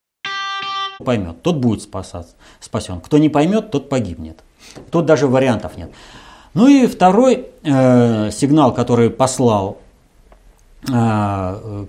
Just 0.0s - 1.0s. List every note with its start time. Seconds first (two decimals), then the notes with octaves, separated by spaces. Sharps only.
0.26 G4
0.63 G4